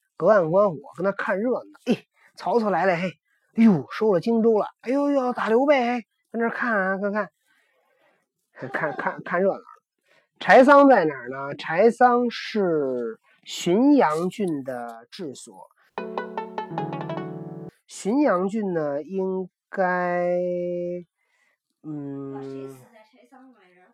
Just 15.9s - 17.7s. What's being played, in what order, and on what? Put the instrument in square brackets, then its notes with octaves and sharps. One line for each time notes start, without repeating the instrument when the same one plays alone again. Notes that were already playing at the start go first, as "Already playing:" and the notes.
[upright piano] F#3 A3 [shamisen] B4
[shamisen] B4
A4
A4
[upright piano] E3
[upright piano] D3 F#3 [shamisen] G#4
[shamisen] C#4
D4
[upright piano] E3 [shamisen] E4
[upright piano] D3 F#3 [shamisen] F#4